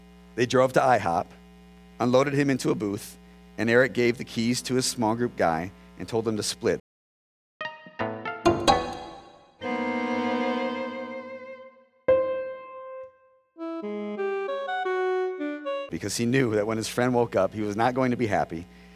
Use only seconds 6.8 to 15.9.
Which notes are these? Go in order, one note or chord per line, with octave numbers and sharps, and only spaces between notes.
D#5 A#5
A2 B3 A#5
A4 F5
G1 C#2 A2 F4
E2 F#3 B3 C#5 G5 G#5
A#3 B3 D#4 C5
C5
E4
G#3
G4
C#5
F#5
F#4
D4
C#5